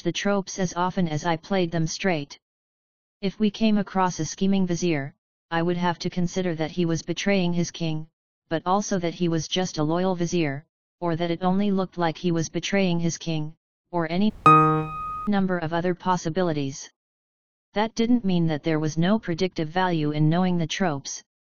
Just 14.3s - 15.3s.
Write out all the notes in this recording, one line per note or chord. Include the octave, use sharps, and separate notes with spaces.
D#3 D#6